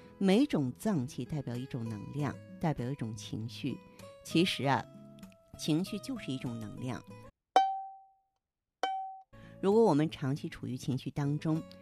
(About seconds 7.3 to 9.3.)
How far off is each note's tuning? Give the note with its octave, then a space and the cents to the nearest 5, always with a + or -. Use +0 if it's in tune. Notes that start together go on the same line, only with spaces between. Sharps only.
G5 -20
G5 -40